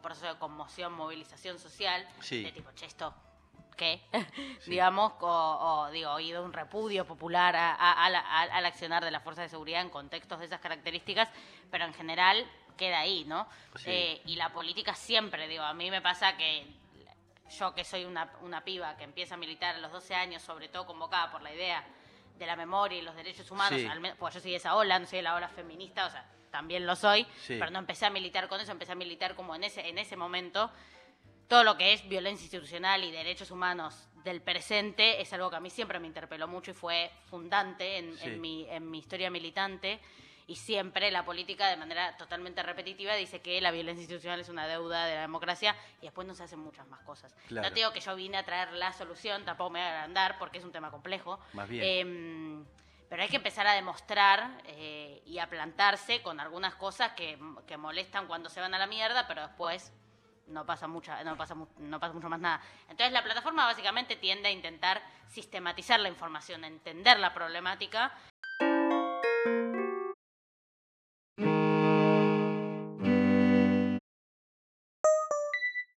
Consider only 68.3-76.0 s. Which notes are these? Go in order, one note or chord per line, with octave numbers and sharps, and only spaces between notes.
G6
C#4 E4 C5 D5 A5
C5 F5 C#6
A#4 G#6 A#6
A#3 C5
F#4 G4
D#3 G#3
G2 B3
D#5
D5
B6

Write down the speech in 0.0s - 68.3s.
proceso de conmoción, movilización social. Sí. De tipo, che, esto, ¿qué? Digamos, o, o, digo, y de un repudio popular a- a- a al accionar de las fuerzas de seguridad en contextos de esas características, pero en general queda ahí, ¿no? Sí. Eh, y la política siempre, digo, a mí me pasa que yo que soy una, una piba que empieza a militar a los 12 años, sobre todo convocada por la idea de la memoria y los derechos humanos, al menos, pues yo soy de esa ola, no soy de la ola feminista, o sea, también lo soy, Sí. pero no empecé a militar con eso, empecé a militar como en ese, en ese momento. Todo lo que es violencia institucional y derechos humanos del presente es algo que a mí siempre me interpeló mucho y fue fundante en, Sí. en mi, en mi historia militante. Y siempre la política, de manera totalmente repetitiva, dice que la violencia institucional es una deuda de la democracia y después no se hacen muchas más cosas. Claro. No te digo que yo vine a traer la solución, tampoco me voy a agrandar porque es un tema complejo. Más bien. Em, pero hay que empezar a demostrar eh, y a plantarse con algunas cosas que, que molestan cuando se van a la mierda, pero después no pasa mucha, no pasa no pasa mucho más nada. Entonces la plataforma básicamente tiende a intentar sistematizar la información, entender la problemática